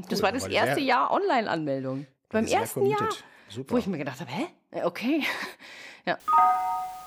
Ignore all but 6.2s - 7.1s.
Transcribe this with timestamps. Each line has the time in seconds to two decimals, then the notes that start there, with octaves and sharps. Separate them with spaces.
6.28 D#6
6.33 A#5
6.38 F#5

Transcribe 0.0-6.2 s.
cool. Das war das Aber erste Jahr Online-Anmeldung. Beim ersten Jahr. Super. Wo ich mir gedacht habe, hä? Äh, Okay. Ja.